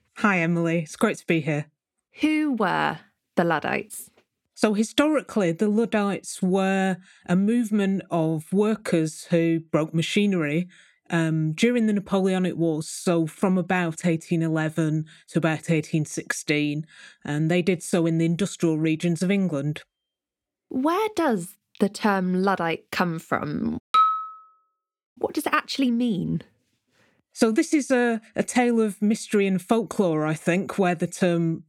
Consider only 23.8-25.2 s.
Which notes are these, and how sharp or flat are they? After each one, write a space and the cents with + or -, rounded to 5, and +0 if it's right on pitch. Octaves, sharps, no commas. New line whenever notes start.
E6 -40